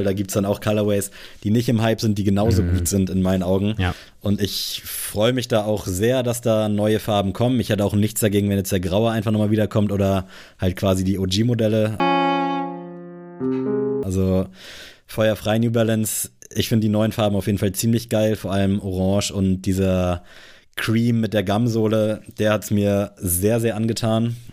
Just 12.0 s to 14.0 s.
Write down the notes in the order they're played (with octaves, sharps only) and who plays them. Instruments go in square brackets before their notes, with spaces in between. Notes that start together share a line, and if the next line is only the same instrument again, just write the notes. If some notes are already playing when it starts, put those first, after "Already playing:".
Already playing: [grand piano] F3 [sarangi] C#4
[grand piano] C3
G#3